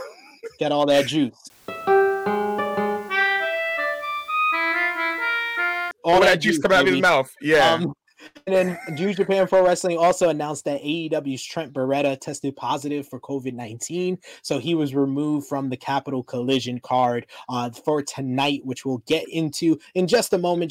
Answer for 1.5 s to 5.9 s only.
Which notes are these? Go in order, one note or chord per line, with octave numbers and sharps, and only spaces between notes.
E5
G4
G#3
D5
G#3
G4
E5
D5
D6
D#6
E4
F4
E4
A#4
F4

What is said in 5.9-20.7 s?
all that juice come out of his mouth. Yeah. Um, and then New Japan Pro Wrestling also announced that AEW's Trent Beretta tested positive for COVID 19. So he was removed from the Capital Collision card uh, for tonight, which we'll get into in just a moment.